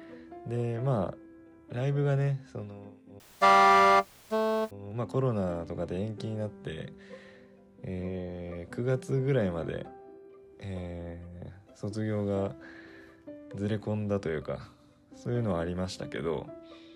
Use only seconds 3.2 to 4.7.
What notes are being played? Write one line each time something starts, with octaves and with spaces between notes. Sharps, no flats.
G3 G4 D5 F5
A3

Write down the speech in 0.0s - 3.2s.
でまあライブがねその